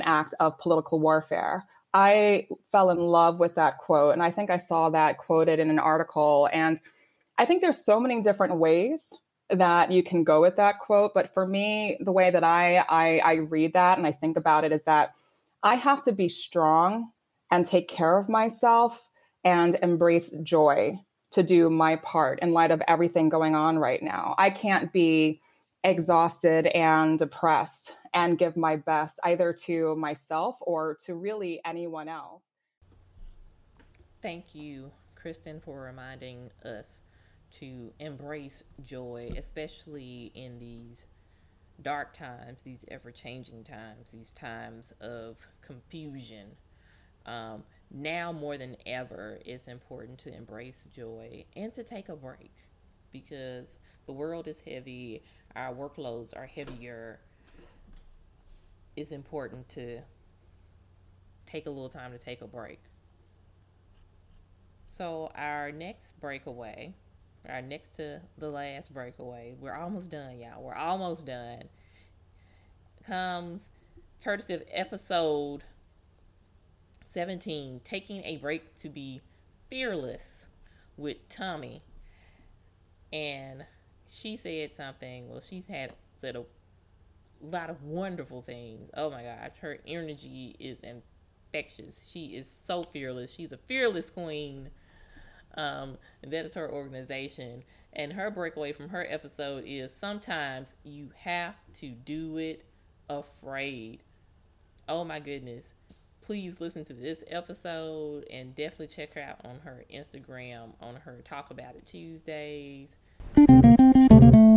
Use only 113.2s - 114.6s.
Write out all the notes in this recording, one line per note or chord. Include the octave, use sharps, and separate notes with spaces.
D4
D2 C3 C4
A#3
C4
C4
D2 C3 A3
A#3
A3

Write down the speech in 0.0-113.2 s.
act of political warfare. I fell in love with that quote. And I think I saw that quoted in an article. And I think there's so many different ways that you can go with that quote. But for me, the way that I, I, I read that and I think about it is that I have to be strong and take care of myself and embrace joy to do my part in light of everything going on right now. I can't be exhausted and depressed and give my best either to myself or to really anyone else. Thank you, Kristen, for reminding us to embrace joy, especially in these dark times, these ever changing times, these times of confusion. Um, now more than ever, it's important to embrace joy and to take a break because the world is heavy, our workloads are heavier, it's important to take a little time to take a break. So, our next breakaway, our next to the last breakaway, we're almost done, y'all. We're almost done. Comes courtesy of episode 17 Taking a Break to Be Fearless with Tommy. And she said something. Well, she's had said a lot of wonderful things. Oh my gosh, her energy is infectious. She is so fearless. She's a fearless queen. Um, that is her organization. And her breakaway from her episode is sometimes you have to do it afraid. Oh my goodness. please listen to this episode and definitely check her out on her Instagram on her Talk About It Tuesdays